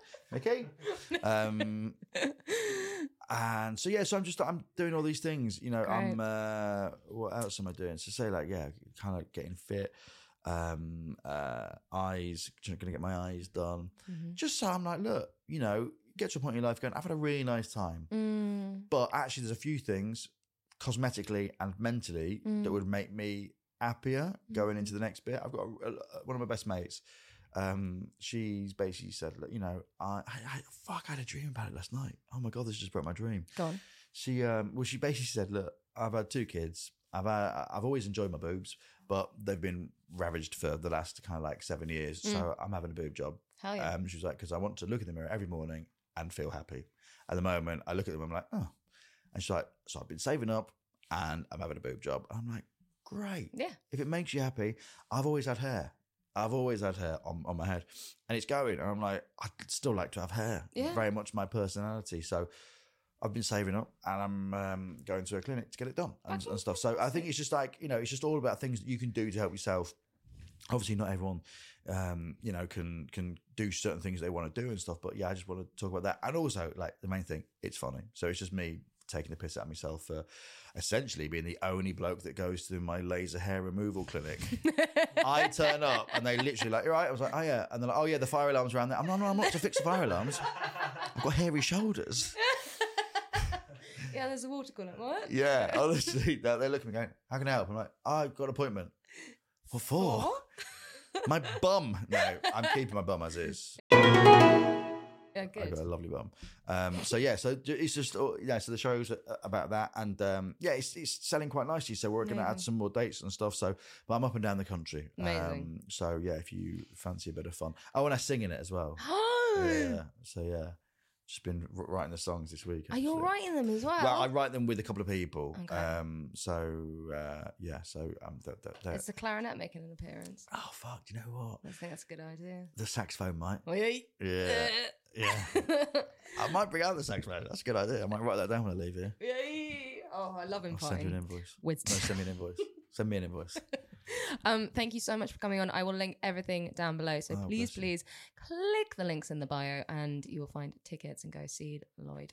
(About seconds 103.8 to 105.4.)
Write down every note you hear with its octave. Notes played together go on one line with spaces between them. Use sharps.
B1 A#2 A#3 B4
A#4
F#4
G#4
F#4
E4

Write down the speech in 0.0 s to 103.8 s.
Okay. Um, and so, yeah, so I'm just, I'm doing all these things, you know, I'm, uh, what else am I doing? So say like, yeah, kind of getting fit. um, uh, eyes, going to get my eyes done. Mm-hmm. Just so I'm like, look, you know, get to a point in your life going, I've had a really nice time. Mm. But actually, there's a few things cosmetically and mentally Mm. that would make me happier going into the next bit. I've got a, a- one of my best mates. Um, she's basically said, look, you know, I, I, fuck, I had a dream about it last night. Oh my god, this just broke my dream. Go on. She, um, well, she basically said, look, I've had two kids. I've had, I've always enjoyed my boobs, but they've been ravaged for the last kind of like seven years. So I'm having a boob job. Hell yeah. Um, she was like, because I want to look in the mirror every morning and feel happy. At the moment, I look at them, I'm like, oh. And she's like, so I've been saving up and I'm having a boob job. I'm like, great. Yeah. If it makes you happy, I've always had hair. I've always had hair on, on my head and it's going. And I'm like, I'd still like to have hair. Yeah. Very much my personality. So I've been saving up and I'm um, going to a clinic to get it done and, and stuff. So I think it's just like, you know, it's just all about things that you can do to help yourself. Obviously, not everyone, um, you know, can can do certain things they want to do and stuff. But yeah, I just want to talk about that. And also, like the main thing, it's funny. So it's just me taking the piss out of myself for essentially being the only bloke that goes to my laser hair removal clinic. I turn up and they literally like, you're right. I was like, oh yeah, and they're like, oh yeah, the fire alarm's around there. I'm like, no, I'm not to fix the fire alarms. I've got hairy shoulders. Yeah, there's a water cooler. What? Yeah, honestly, they they look at me going, "How can I help?" I'm like, "I've got an appointment." What for? my bum. No, I'm keeping my bum as is.